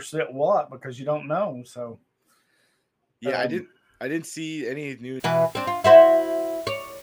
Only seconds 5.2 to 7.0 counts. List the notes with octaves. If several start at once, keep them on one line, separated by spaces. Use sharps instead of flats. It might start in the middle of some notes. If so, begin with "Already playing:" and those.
B2 E3 B4
C4 D4
F4
E4 F#4 C5
C#5 D5